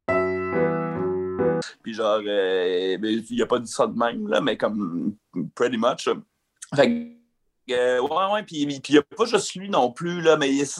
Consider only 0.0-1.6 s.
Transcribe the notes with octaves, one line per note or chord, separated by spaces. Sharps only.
F#2 E5
E3 G3 B3
F#2
E3 G3 B3